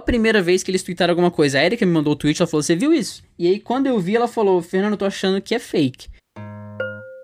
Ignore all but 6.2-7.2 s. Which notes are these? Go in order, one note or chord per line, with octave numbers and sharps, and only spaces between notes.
G#2
C5